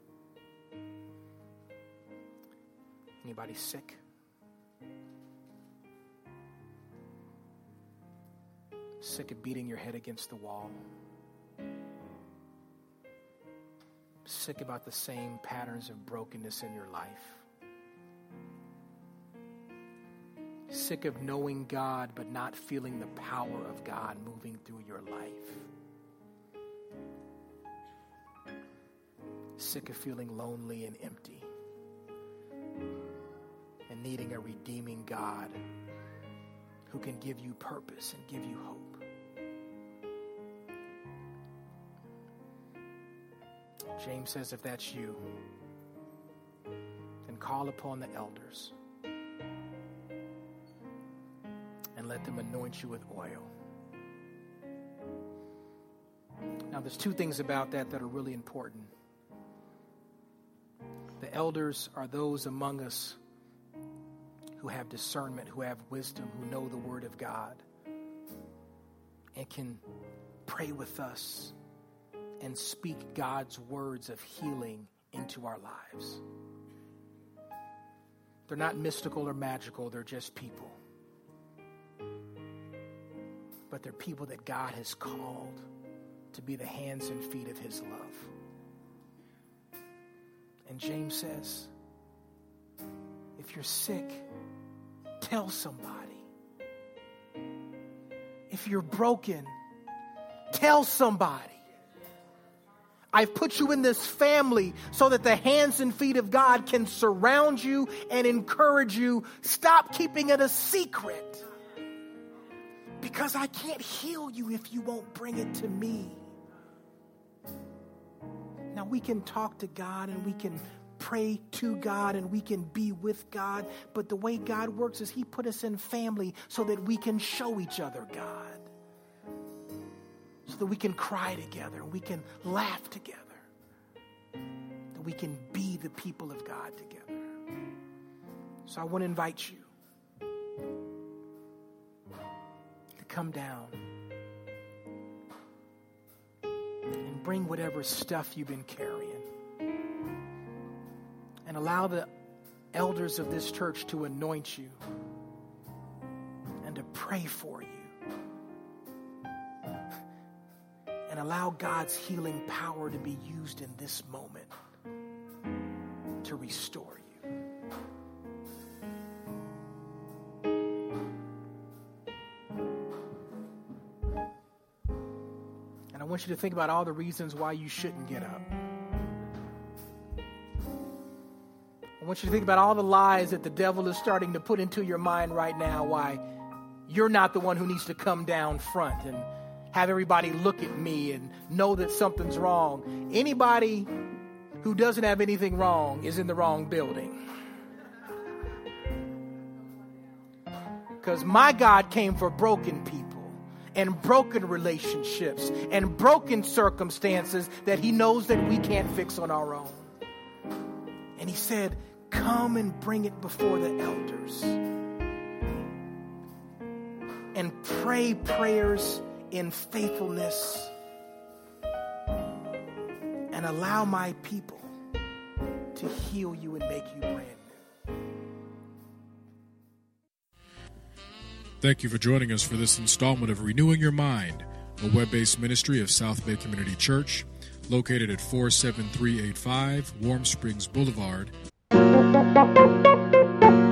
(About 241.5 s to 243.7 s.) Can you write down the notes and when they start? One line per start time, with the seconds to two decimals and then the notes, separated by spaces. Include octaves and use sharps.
241.71 A#2 F#3 A#3
241.93 C4
242.14 C#4
242.36 C#4
242.56 A#2 F#3 A#3 C5
242.85 C#5
243.13 C5
243.42 A#2 F#3 A#3 A4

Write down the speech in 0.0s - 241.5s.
Anybody sick? Sick of beating your head against the wall? Sick about the same patterns of brokenness in your life? Sick of knowing God but not feeling the power of God moving through your life? Sick of feeling lonely and empty? Needing a redeeming God who can give you purpose and give you hope. James says, if that's you, then call upon the elders and let them anoint you with oil. Now, there's two things about that that are really important. The elders are those among us who have discernment, who have wisdom, who know the Word of God, and can pray with us and speak God's words of healing into our lives. They're not mystical or magical, they're just people. But they're people that God has called to be the hands and feet of His love. And James says, if you're sick, tell somebody. If you're broken, tell somebody. I've put you in this family so that the hands and feet of God can surround you and encourage you. Stop keeping it a secret. Because I can't heal you if you won't bring it to me. Now we can talk to God and we can pray to God and we can be with God. But the way God works is He put us in family so that we can show each other God. So that we can cry together, we can laugh together, that we can be the people of God together. So I want to invite you to come down and bring whatever stuff you've been carrying and allow the elders of this church to anoint you and to pray for you. And allow God's healing power to be used in this moment to restore you. And I want you to think about all the reasons why you shouldn't get up. want you to think about all the lies that the devil is starting to put into your mind right now why you're not the one who needs to come down front and have everybody look at me and know that something's wrong. Anybody who doesn't have anything wrong is in the wrong building. Because my God came for broken people and broken relationships and broken circumstances that He knows that we can't fix on our own. And He said, Come and bring it before the elders and pray prayers in faithfulness and allow my people to heal you and make you brand new. Thank you for joining us for this installment of Renewing Your Mind, a web based ministry of South Bay Community Church, located at 47385 Warm Springs Boulevard,